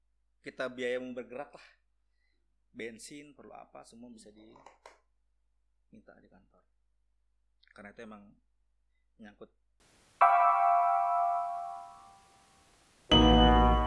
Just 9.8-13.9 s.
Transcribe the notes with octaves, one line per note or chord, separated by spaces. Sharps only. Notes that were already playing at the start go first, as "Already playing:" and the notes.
F5 G5 B5 C#6 D6 E6
A1 B2 D#3 A#3 D#4 F#7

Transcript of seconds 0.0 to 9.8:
kita biaya mau bergerak lah bensin perlu apa semua bisa diminta di kantor karena itu emang menyangkut